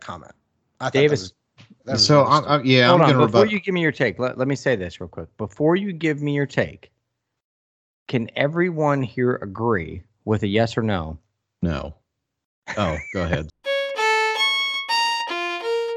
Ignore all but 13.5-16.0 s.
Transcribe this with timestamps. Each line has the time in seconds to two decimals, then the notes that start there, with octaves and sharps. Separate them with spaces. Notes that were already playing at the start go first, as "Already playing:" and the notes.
13.65 C#5
13.96 A4
14.37 C#6
14.89 A#5
15.29 F4
15.62 A#4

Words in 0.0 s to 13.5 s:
comment. I Davis. That was, that so I'm, I'm, yeah, Hold I'm on. Before you give me your take, let, let me say this real quick. Before you give me your take, can everyone here agree with a yes or no? No. Oh, go ahead.